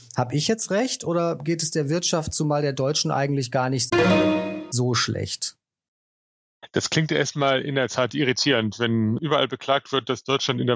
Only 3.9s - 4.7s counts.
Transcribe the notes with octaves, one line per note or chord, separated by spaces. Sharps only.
F4
E3
F#3
D#4